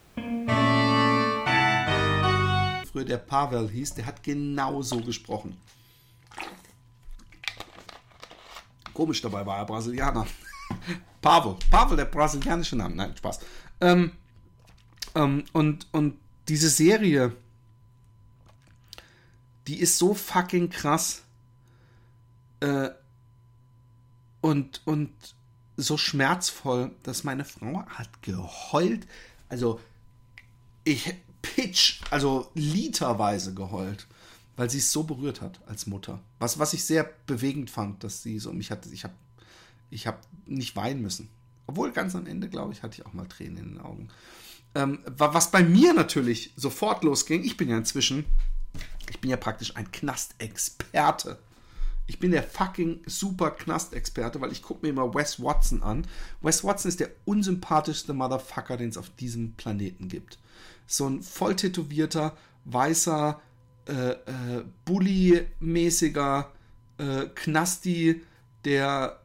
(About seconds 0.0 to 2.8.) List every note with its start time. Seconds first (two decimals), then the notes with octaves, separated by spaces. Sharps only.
0.17 A#3
0.48 A#2 A3 C#4 D5
1.46 G#2 C3 E4 F#5 A5
1.87 G1 D#3 G3 D#5
2.22 F#4 F#5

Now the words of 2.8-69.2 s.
früher, der Pavel hieß, der hat genau so gesprochen. Komisch dabei war er Brasilianer. Pavel. Pavel, der brasilianische Name. Nein, Spaß. Ähm, ähm, und, und diese Serie, die ist so fucking krass äh, und, und so schmerzvoll, dass meine Frau hat geheult. Also ich pitch, also literweise geheult, weil sie es so berührt hat als Mutter. Was, was ich sehr bewegend fand, dass sie so mich hatte, ich habe ich hab nicht weinen müssen. Obwohl ganz am Ende, glaube ich, hatte ich auch mal Tränen in den Augen. Ähm, was bei mir natürlich sofort losging, ich bin ja inzwischen ich bin ja praktisch ein Knastexperte. Ich bin der fucking super Knastexperte, weil ich gucke mir immer Wes Watson an. Wes Watson ist der unsympathischste Motherfucker, den es auf diesem Planeten gibt. So ein voll tätowierter, weißer, äh, äh, Bully-mäßiger äh, Knasti, der